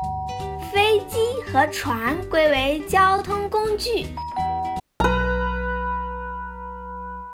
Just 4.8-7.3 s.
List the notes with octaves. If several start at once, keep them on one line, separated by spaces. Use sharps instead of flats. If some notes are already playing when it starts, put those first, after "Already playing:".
B1 F#3 B4 A#5 F6